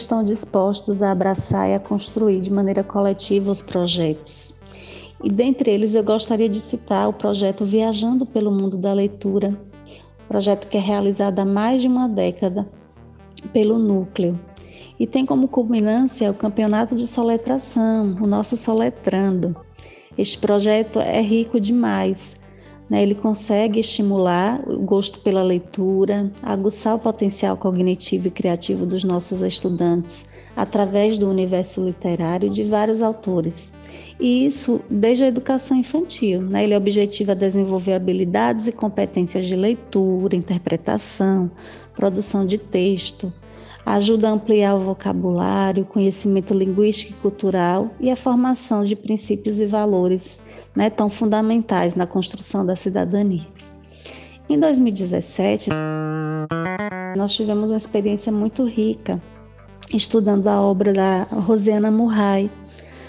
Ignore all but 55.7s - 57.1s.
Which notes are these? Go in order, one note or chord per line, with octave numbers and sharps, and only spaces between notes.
D#3
E3
F#3
G#3
F#3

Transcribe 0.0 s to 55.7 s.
estão dispostos a abraçar e a construir de maneira coletiva os projetos. E dentre eles eu gostaria de citar o projeto Viajando pelo Mundo da Leitura, projeto que é realizado há mais de uma década pelo núcleo e tem como culminância o Campeonato de Soletração, o nosso Soletrando. Este projeto é rico demais né? Ele consegue estimular o gosto pela leitura, aguçar o potencial cognitivo e criativo dos nossos estudantes através do universo literário de vários autores. E isso desde a educação infantil. Né? Ele objetiva desenvolver habilidades e competências de leitura, interpretação, produção de texto, ajuda a ampliar o vocabulário, o conhecimento linguístico e cultural e a formação de princípios e valores né, tão fundamentais na construção da cidadania. Em 2017,